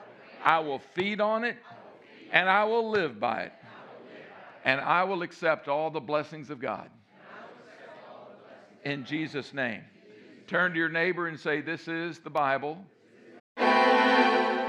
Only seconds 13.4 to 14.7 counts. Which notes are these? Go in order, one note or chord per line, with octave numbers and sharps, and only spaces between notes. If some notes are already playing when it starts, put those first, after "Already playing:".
A3 B3 C4 F#4 B4 G5